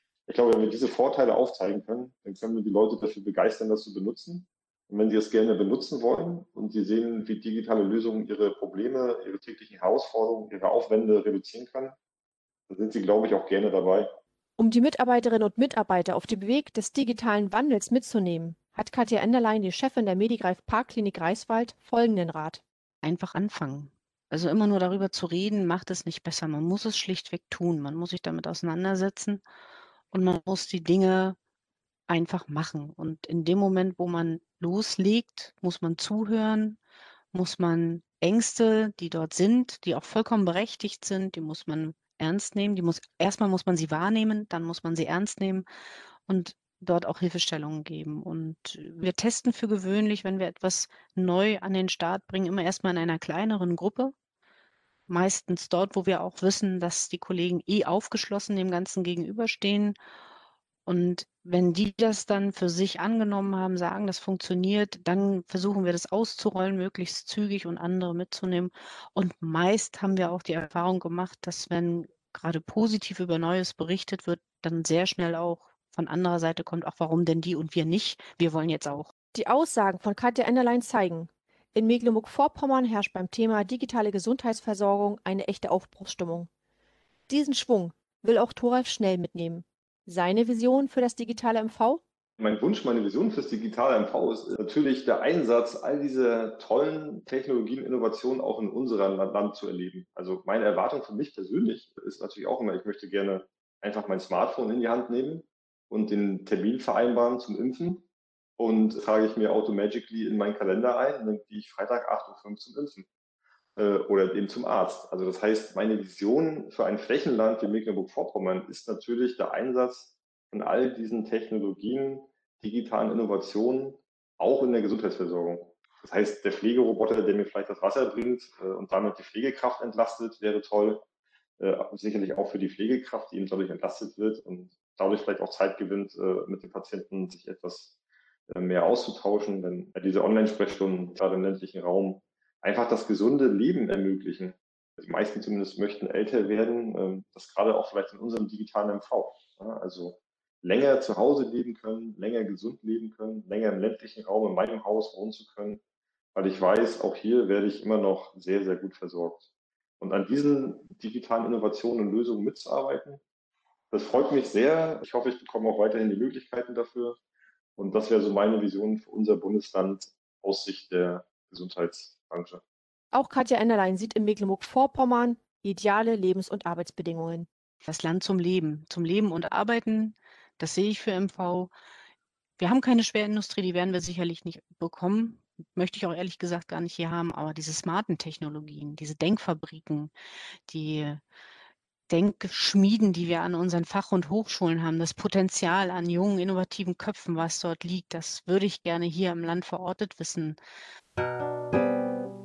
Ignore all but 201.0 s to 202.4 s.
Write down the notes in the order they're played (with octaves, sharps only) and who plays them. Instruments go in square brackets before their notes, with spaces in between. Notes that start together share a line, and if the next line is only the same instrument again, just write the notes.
[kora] B2 A#4 F#5
D4
[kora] G3 G#4 [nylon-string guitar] B3 C4 G4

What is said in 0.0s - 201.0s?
Ich glaube, wenn wir diese Vorteile aufzeigen können, dann können wir die Leute dafür begeistern, das zu benutzen. Und wenn sie es gerne benutzen wollen und sie sehen, wie digitale Lösungen ihre Probleme, ihre täglichen Herausforderungen, ihre Aufwände reduzieren können, dann sind sie, glaube ich, auch gerne dabei. Um die Mitarbeiterinnen und Mitarbeiter auf dem Weg des digitalen Wandels mitzunehmen, hat Katja Enderlein, die Chefin der Medigreif Parkklinik Greifswald, folgenden Rat. Einfach anfangen. Also immer nur darüber zu reden, macht es nicht besser. Man muss es schlichtweg tun. Man muss sich damit auseinandersetzen und man muss die Dinge einfach machen. Und in dem Moment, wo man loslegt, muss man zuhören, muss man Ängste, die dort sind, die auch vollkommen berechtigt sind, die muss man ernst nehmen. Die muss, erstmal muss man sie wahrnehmen, dann muss man sie ernst nehmen und dort auch Hilfestellungen geben. Und wir testen für gewöhnlich, wenn wir etwas neu an den Start bringen, immer erstmal in einer kleineren Gruppe. Meistens dort, wo wir auch wissen, dass die Kollegen eh aufgeschlossen dem Ganzen gegenüberstehen. Und wenn die das dann für sich angenommen haben, sagen, das funktioniert, dann versuchen wir das auszurollen, möglichst zügig und andere mitzunehmen. Und meist haben wir auch die Erfahrung gemacht, dass wenn gerade positiv über Neues berichtet wird, dann sehr schnell auch von anderer Seite kommt, auch warum denn die und wir nicht? Wir wollen jetzt auch. Die Aussagen von Katja Enderlein zeigen, in Mecklenburg-Vorpommern herrscht beim Thema digitale Gesundheitsversorgung eine echte Aufbruchsstimmung. Diesen Schwung will auch Thoralf schnell mitnehmen. Seine Vision für das digitale MV? Mein Wunsch, meine Vision fürs digitale MV ist natürlich der Einsatz all dieser tollen Technologien, Innovationen auch in unserem Land zu erleben. Also meine Erwartung für mich persönlich ist natürlich auch immer, ich möchte gerne einfach mein Smartphone in die Hand nehmen und den Termin vereinbaren zum Impfen und trage ich mir automagically in meinen Kalender ein dann gehe ich Freitag 8.05 Uhr zum Impfen äh, oder eben zum Arzt. Also das heißt, meine Vision für ein Flächenland wie Mecklenburg-Vorpommern ist natürlich der Einsatz von all diesen Technologien, digitalen Innovationen, auch in der Gesundheitsversorgung. Das heißt, der Pflegeroboter, der mir vielleicht das Wasser bringt äh, und damit die Pflegekraft entlastet, wäre toll. Äh, sicherlich auch für die Pflegekraft, die eben dadurch entlastet wird und dadurch vielleicht auch Zeit gewinnt, äh, mit den Patienten sich etwas äh, mehr auszutauschen. Denn diese Online-Sprechstunden, gerade im ländlichen Raum, einfach das gesunde Leben ermöglichen. Die meisten zumindest möchten älter werden, ähm, das gerade auch vielleicht in unserem digitalen MV. Also länger zu Hause leben können, länger gesund leben können, länger im ländlichen Raum in meinem Haus wohnen zu können, weil ich weiß, auch hier werde ich immer noch sehr, sehr gut versorgt. Und an diesen digitalen Innovationen und Lösungen mitzuarbeiten, das freut mich sehr. Ich hoffe, ich bekomme auch weiterhin die Möglichkeiten dafür. Und das wäre so meine Vision für unser Bundesland aus Sicht der Gesundheits- Branche. Auch Katja Enderlein sieht in Mecklenburg-Vorpommern Ideale Lebens- und Arbeitsbedingungen. Das Land zum Leben, zum Leben und Arbeiten, das sehe ich für MV. Wir haben keine Schwerindustrie, die werden wir sicherlich nicht bekommen. Möchte ich auch ehrlich gesagt gar nicht hier haben, aber diese smarten Technologien, diese Denkfabriken, die Denkschmieden, die wir an unseren Fach- und Hochschulen haben, das Potenzial an jungen, innovativen Köpfen, was dort liegt, das würde ich gerne hier im Land verortet wissen.